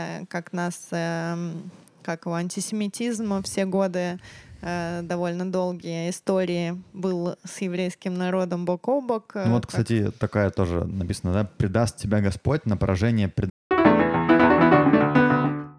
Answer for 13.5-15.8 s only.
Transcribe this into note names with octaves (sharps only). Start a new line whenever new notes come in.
F#4
E4
E2 A3 D4
E3
E2
E3 B3 E4
B3 E4
E2
D4 F#4
E3 B3 E4
D2 D4 F#4
D3
A3 D4
D2
D3 B3
D2
D3